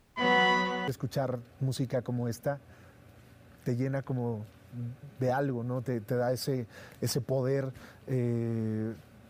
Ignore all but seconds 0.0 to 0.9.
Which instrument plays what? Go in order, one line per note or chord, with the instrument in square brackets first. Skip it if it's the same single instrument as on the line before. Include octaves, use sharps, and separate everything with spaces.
[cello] F#3 B3 [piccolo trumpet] B5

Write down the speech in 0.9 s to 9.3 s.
escuchar música como esta te llena como de algo, ¿no? Te, da ese, ese poder que,